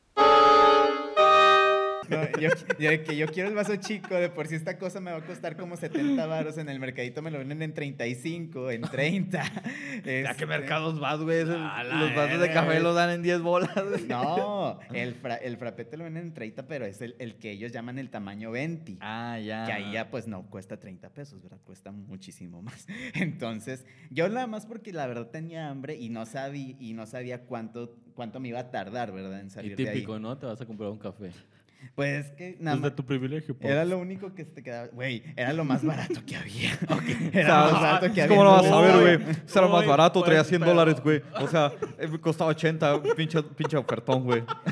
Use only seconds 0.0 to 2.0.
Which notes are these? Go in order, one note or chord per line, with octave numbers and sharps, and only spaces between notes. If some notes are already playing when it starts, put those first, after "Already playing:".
C#4 D4 G#4 A4
G4 D#5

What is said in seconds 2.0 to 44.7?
No, yo, yo que yo quiero el vaso chico, de por si esta cosa me va a costar como 70 varos, en el mercadito me lo venden en 35, en 30. ¿A Este, qué mercados vas, güey? Los vasos de café los dan en 10 bolas. güey. No, el, fra, el frappé te lo venden en 30, pero es el, el que ellos llaman el tamaño 20. Ah, ya. Que ahí ya pues no cuesta 30 pesos, ¿verdad? Cuesta muchísimo más. Entonces, yo nada más porque la verdad tenía hambre y no sabía, y no sabía cuánto, cuánto me iba a tardar, ¿verdad? En Y salir de ahí. típico, ¿no? Te vas a comprar un café. Pues que nada Es de más. tu privilegio, Pops. Era lo único que te quedaba. Güey, era lo más barato que había. Era sea, lo más barato que había. ¿Cómo lo vas a ver, güey? Ese era más uy, barato, traía pues, 100 pero- dólares, güey. O sea, eh, me costaba 80, pinche, pinche ofertón, güey.